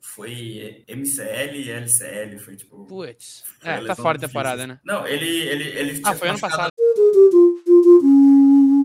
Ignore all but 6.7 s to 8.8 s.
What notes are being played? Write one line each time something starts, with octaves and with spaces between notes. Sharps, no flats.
A#4
G#4
G4
F4
F4
F4
C#4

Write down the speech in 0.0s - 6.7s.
Foi MCL e LCL, foi tipo. Putz. É, tá fora da temporada, né? Não, ele, ele, ele ah, foi ano passado.